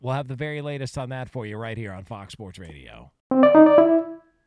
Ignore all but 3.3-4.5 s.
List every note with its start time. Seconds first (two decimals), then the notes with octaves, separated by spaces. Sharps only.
3.31 C4
3.43 D5
3.55 D#4
3.66 D5
3.78 E4